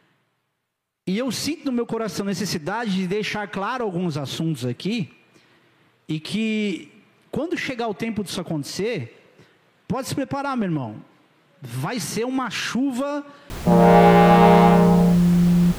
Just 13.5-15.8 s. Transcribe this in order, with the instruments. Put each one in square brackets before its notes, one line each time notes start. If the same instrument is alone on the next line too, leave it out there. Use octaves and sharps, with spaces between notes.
[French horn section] A#2 G#3 A#3 [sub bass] F3